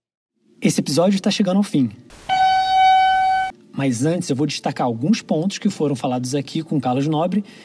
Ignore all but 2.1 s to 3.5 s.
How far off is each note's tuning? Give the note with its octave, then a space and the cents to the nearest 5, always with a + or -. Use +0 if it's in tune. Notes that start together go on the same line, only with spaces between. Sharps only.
F#5 +40